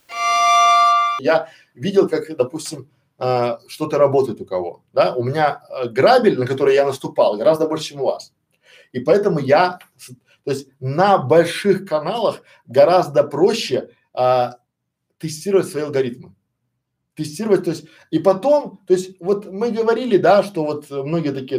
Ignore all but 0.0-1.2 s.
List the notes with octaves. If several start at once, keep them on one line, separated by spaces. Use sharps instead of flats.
F5 D6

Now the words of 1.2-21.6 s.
я видел, как, допустим, э, что-то работает у кого, да, у меня э, грабель, на который я наступал, гораздо больше, чем у вас. И поэтому я, то есть на больших каналах гораздо проще э, тестировать свои алгоритмы. Тестировать, то есть, и потом, то есть, вот мы говорили, да, что вот многие такие